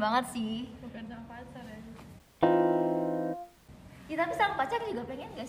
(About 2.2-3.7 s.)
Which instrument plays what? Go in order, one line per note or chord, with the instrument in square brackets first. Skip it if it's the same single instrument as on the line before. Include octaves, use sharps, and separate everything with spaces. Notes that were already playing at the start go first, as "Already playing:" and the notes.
[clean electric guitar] E3 C4 D#4 [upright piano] F4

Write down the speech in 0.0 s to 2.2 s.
banget sih. bukan sama pacar ya